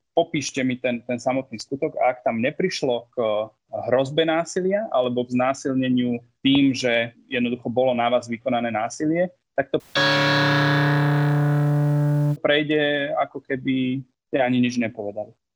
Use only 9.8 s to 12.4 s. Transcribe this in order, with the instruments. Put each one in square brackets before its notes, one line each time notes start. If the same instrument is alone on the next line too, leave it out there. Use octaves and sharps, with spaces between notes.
[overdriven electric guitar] D3 C#5